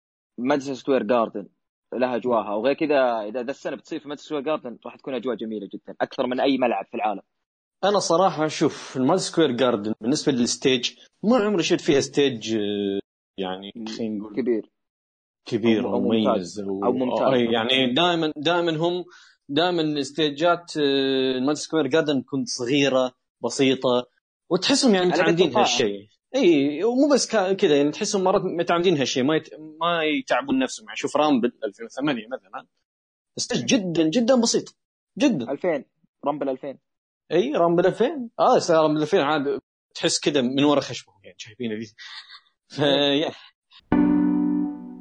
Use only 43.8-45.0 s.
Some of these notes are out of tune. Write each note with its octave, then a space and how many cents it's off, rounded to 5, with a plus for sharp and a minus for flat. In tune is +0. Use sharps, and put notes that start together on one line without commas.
F#3 +0 B3 +5 D4 +0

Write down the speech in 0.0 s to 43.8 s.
ماديسون سكوير جاردن لها أجواءها وغير كذا إذا ذا السنة بتصير في ماديسون سكوير جاردن راح تكون أجواء جميلة جدا أكثر من أي ملعب في العالم أنا صراحة أشوف الماد سكوير جاردن بالنسبة لل stage ما عمري شفت فيها stage آه، يعني خلينا نقول كبير كبير أو- أو مميز ممتاز. أو, أو ممتاز. يعني دائما دائما هم دائما الاستيجات آه، الماد سكوير جاردن تكون صغيرة بسيطة وتحسهم يعني متعمدين. هالشيء اي ومو بس كذا يعني تحسهم مرات متعمدين هالشيء ما يت... ما يتعبون نفسهم. يعني شوف رامبل 2008 مثلا stage جدا جدا بسيط. جدا. 2000 رامبل 2000 إي رامبل 2000 آه رامبل 2000 عاد تحس كذا من ورا خشبهم يعني شايفينه ذي ف يا.